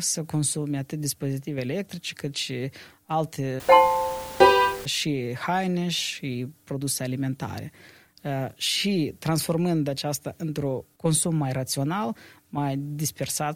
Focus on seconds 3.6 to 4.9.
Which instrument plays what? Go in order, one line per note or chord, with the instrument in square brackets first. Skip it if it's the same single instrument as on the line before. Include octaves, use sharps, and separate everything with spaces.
[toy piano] C5 F#5 A5 C6
[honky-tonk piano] G4 B4